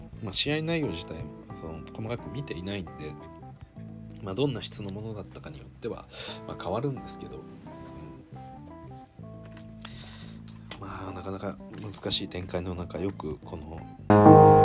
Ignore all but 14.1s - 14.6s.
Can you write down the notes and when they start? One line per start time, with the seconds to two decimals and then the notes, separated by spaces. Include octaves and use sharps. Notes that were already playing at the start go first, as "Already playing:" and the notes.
Already playing: G#2
14.26 D#3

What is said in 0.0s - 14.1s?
まあ、試合内容自体その細かく見ていないんで、まあ、どんな質のものだったかによっては、まあ、変わるんですけど、まあなかなか難しい展開の中よくこの